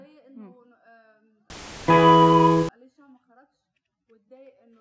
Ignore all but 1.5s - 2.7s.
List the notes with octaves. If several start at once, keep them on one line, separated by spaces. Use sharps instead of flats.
E3 G#4 B5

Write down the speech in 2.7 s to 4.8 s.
اليشا ما خرجش. واتضايق إنه